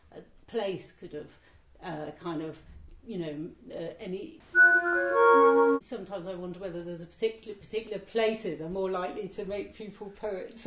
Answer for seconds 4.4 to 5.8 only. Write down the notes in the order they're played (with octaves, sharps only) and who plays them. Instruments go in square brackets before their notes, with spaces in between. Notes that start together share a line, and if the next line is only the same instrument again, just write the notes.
[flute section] F4 F#6
F4
F6
C#5
A#4 C#6
C#4
A#4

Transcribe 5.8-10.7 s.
Sometimes I wonder whether there's a particular particular places are more likely to make people poets.